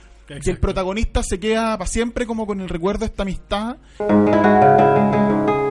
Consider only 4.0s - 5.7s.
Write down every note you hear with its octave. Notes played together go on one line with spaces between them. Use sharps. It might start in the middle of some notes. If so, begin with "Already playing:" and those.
Already playing: G#3
G#2
G#3
E4
G#3 F#4
C#3
C#3 E4
G#3
G#3 E4
G#2
G#4